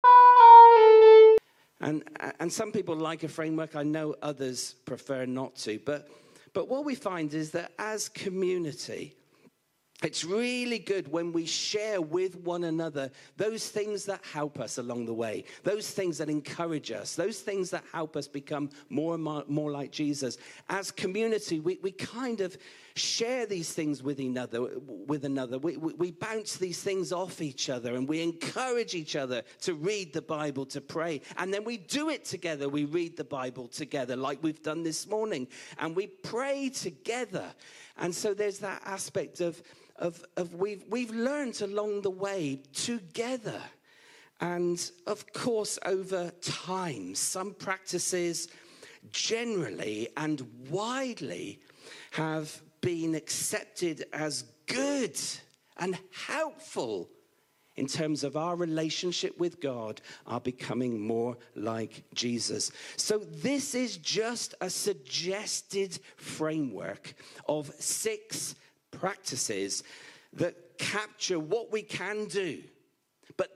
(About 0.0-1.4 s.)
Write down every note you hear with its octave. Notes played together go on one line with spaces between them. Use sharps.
B4
B4
A#4
A#4
A4
A4